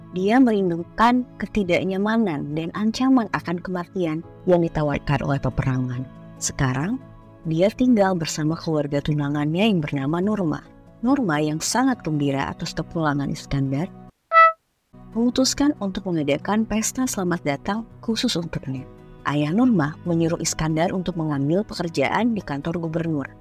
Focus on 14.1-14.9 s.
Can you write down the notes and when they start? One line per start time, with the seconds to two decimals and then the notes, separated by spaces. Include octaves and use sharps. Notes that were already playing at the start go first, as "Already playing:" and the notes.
14.33 E5